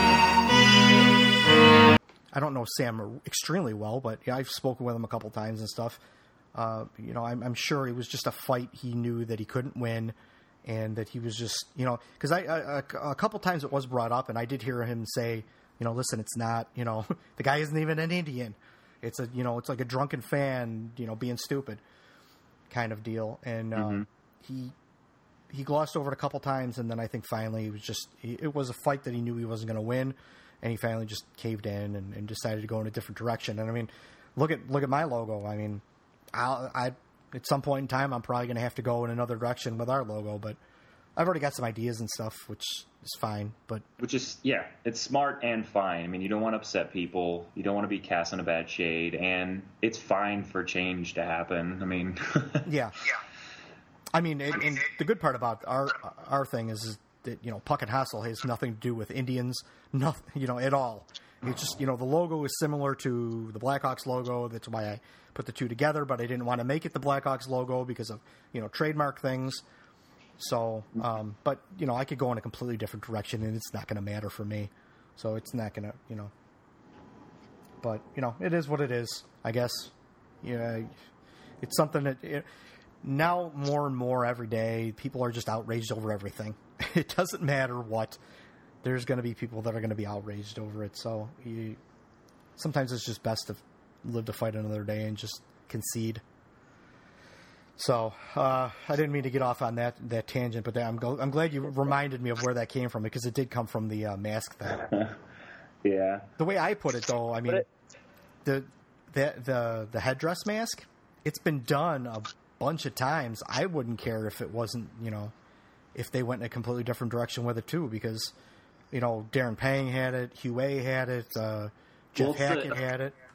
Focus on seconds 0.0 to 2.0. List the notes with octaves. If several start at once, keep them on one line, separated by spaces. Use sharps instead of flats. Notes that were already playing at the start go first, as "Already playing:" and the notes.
Already playing: D#2 D#3 F#3 A#3 A#5
B2 G#3 B3 B4
B4
G#2 D#3 A#3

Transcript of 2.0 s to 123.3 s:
I don't know Sam extremely well, but yeah, I've spoken with him a couple times and stuff. Uh, you know, I'm, I'm sure it was just a fight he knew that he couldn't win, and that he was just, you know, because I, I a, a couple times it was brought up, and I did hear him say, you know, listen, it's not, you know, the guy isn't even an Indian. It's a, you know, it's like a drunken fan, you know, being stupid, kind of deal, and um, he he glossed over it a couple times, and then I think finally it was just it was a fight that he knew he wasn't going to win, and he finally just caved in and, and decided to go in a different direction. And I mean, look at look at my logo. I mean, I'll, I at some point in time I'm probably going to have to go in another direction with our logo, but I've already got some ideas and stuff, which is fine. But Which is yeah, it's smart and fine. I mean, you don't want to upset people. You don't want to be cast in a bad shade, and it's fine for change to happen. I mean, yeah, yeah. I mean, and, and the good part about our our thing is, is that you know Puckin Hostile has nothing to do with Indians, nothing, you know, at all. It's just you know the logo is similar to the Blackhawks logo. That's why I put the two together. But I didn't want to make it the Blackhawks logo because of you know trademark things. So, um, but you know, I could go in a completely different direction, and it's not going to matter for me. So it's not going to, you know. But you know, it is what it is. I guess. Yeah, it's something that it, now more and more every day people are just outraged over everything. It doesn't matter what. There's going to be people that are going to be outraged over it. So you, sometimes it's just best to live to fight another day and just concede. So uh, I didn't mean to get off on that that tangent, but I'm go- I'm glad you reminded me of where that came from because it did come from the uh, mask thing. yeah, The way I put it, though, I mean, it- the the the the headdress mask. It's been done a bunch of times. I wouldn't care if it wasn't, you know, if they went in a completely different direction with it too, because you know Darren Pang had it, Hugh A had it, uh, Jeff Well, it's the- had it.